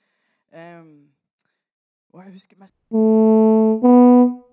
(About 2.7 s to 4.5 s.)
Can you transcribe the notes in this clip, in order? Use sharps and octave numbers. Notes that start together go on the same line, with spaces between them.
A3
B3